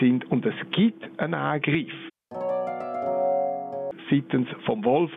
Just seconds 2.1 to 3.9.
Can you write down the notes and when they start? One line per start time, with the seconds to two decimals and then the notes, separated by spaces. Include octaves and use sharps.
2.31 B2 F#3
2.41 C#5
2.49 D5
2.67 F5
2.80 E5
2.94 F5
3.02 C#3 F#3
3.72 C#3